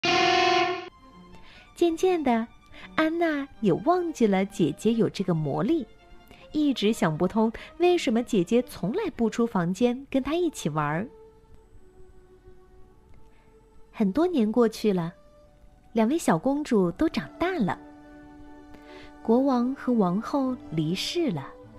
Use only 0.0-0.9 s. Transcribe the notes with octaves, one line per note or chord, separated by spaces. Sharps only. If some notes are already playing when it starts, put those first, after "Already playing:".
F4 F#4